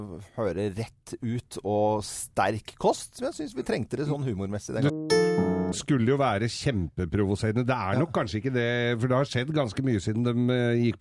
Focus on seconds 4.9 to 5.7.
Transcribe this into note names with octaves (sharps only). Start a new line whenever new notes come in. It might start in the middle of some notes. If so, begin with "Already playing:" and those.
Already playing: D#3
F3 A4
F#2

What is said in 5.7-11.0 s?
Det skulle jo være kjempeprovoserende. Det er nok kanskje ikke det, for det har skjedd ganske mye siden de gikk